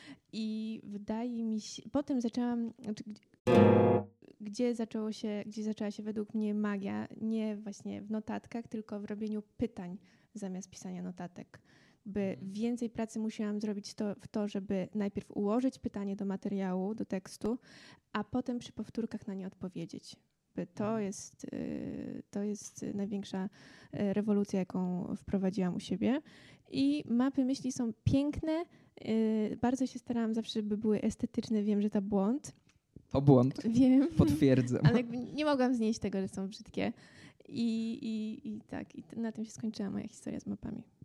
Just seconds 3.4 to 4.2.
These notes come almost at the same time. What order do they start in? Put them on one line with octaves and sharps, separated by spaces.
B2 F3 A#3 G#2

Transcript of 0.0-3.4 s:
I wydaje mi się, potem zaczęłam, znaczy, gdzie-